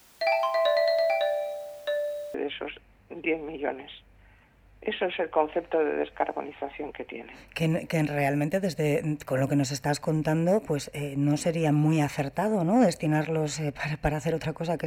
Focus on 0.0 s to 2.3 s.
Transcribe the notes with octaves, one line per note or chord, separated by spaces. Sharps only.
E5
G5
A5
C6
E5
D5
E5
E5
E5
G5
D5
D5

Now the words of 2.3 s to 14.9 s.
de esos 10 millones. Eso es el concepto de descarbonización que tiene. Que, que realmente, desde con lo que nos estás contando, pues eh, no sería muy acertado ¿no? destinarlos eh, para, hacer otra cosa que